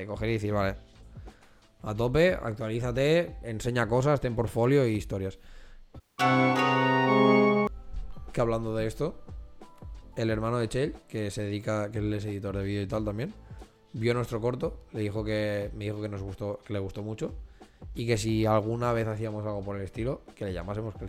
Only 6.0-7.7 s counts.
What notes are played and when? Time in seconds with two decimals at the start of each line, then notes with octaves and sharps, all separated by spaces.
6.19 G2 C3 E4 F#5 A5 C#6
6.56 C3 C4 G#4 B4 C#5 A#5
7.07 G#3 C#6